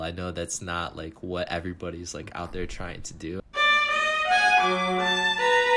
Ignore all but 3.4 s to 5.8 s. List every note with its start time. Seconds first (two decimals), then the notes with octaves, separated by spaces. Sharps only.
3.55 D5
3.91 D#5
4.28 F#5 G#5
4.61 F#3 D6
5.00 A5
5.39 B4 A#5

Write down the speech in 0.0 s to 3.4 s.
I know that's not like what everybody's like out there trying to do.